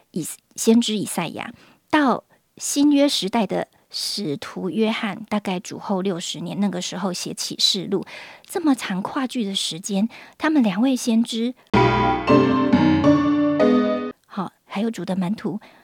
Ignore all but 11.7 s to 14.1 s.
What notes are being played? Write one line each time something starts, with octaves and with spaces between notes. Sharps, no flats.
B1 F4 G4 G5 B5 C#7
G2 C3 A3 D5 C6 E7
F#2 D#3
D3 D5 C#6
G#3 B3 D#5